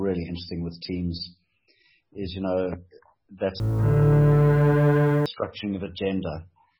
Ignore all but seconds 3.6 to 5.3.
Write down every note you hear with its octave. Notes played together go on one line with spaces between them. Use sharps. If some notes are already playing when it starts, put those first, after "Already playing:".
Already playing: A1 A2
D3